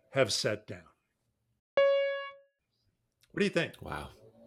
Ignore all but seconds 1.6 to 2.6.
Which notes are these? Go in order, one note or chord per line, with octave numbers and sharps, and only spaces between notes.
C#5